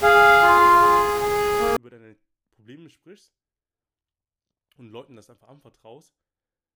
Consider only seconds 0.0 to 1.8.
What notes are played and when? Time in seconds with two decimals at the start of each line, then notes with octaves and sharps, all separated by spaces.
0.02 G#4 F5
0.42 F4
0.82 G#4
1.20 G#4
1.60 A#3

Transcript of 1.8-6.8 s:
über deine Probleme sprichst und Leuten das einfach anvertraust,